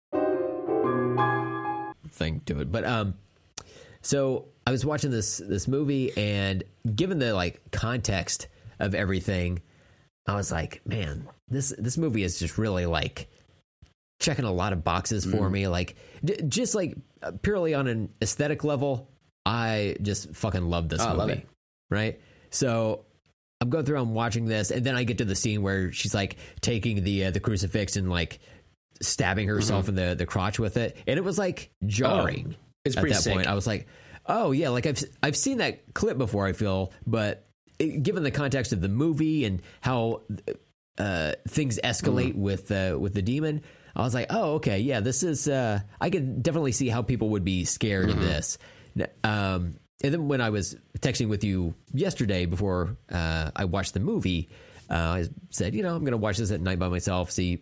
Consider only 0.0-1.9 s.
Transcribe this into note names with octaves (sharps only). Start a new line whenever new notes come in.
D4 D#4 F#4 G4 C5
F4
D#4 E4 F#4 G4 A4 C5
B2 C6 D6 G#6
E4 G4 G#5 C6 D6 G#6
G#5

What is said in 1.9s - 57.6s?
thing to it. But um so I was watching this this movie and given the like context of everything, I was like, man, this this movie is just really like checking a lot of boxes for Mm. me like j- just like uh, purely on an aesthetic level, I just fucking love this Oh, movie. love. Right? So I'm going through. I'm watching this, and then I get to the scene where she's like taking the uh, the crucifix and like stabbing herself in the the crotch with it, and it was like jarring. Mm-hmm. Oh, it's at pretty that sick. point. I was like, oh yeah, like I've I've seen that clip before. I feel, but it, given the context of the movie and how uh, things escalate Mm-hmm. with uh, with the demon, I was like, oh okay, yeah, this is. Uh, I could definitely see how people would be scared Mm-hmm. of this. Um, and then when I was texting with you yesterday before uh, I watched the movie, uh, I said, you know, I'm going to watch this at night by myself, see